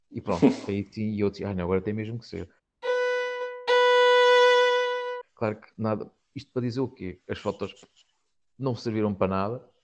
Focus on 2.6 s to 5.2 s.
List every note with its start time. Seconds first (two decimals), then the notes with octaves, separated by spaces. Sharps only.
2.83 B4
3.68 B4